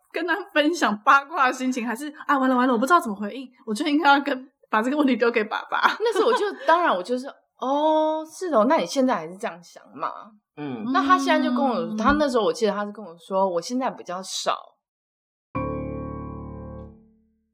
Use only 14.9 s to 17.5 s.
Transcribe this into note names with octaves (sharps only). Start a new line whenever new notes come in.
D1 D3 C4 B5 C#6 D7